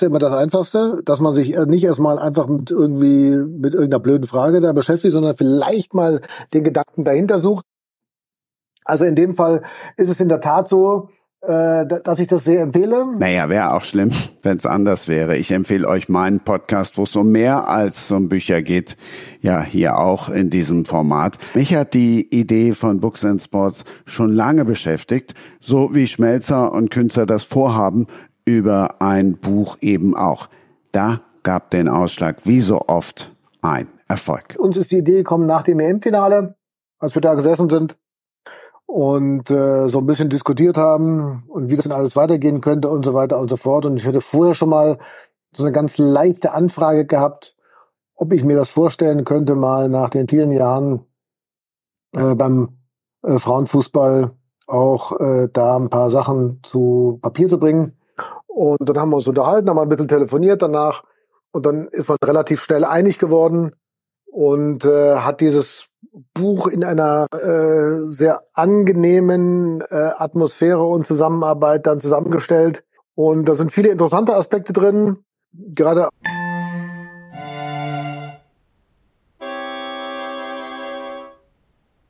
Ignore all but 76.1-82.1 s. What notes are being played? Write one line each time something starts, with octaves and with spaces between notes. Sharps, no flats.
F3 A5
D3 F5 F#5
C4 E4 G4 C#5